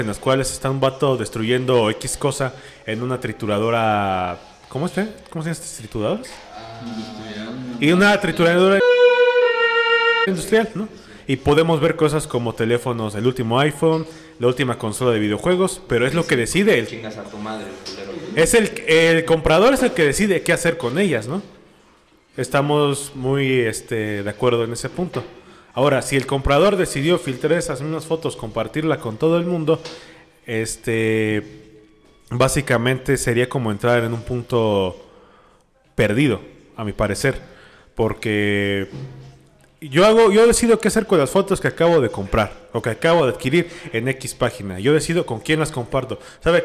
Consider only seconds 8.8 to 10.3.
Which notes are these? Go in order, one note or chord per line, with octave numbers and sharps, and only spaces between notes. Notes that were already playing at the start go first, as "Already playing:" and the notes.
Already playing: B4
A#4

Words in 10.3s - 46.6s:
industrial, ¿no? Y podemos ver cosas como teléfonos, el último iPhone, la última consola de videojuegos, pero es lo que decide él. Chingas a tu madre, culero. Es el, el comprador es el que decide qué hacer con ellas, ¿no? Estamos muy este, de acuerdo en ese punto. Ahora, si el comprador decidió filtrar esas mismas fotos, compartirla con todo el mundo, este, básicamente sería como entrar en un punto perdido, a mi parecer, porque yo hago, yo decido qué hacer con las fotos que acabo de comprar o que acabo de adquirir en X página. Yo decido con quién las comparto. ¿Sabe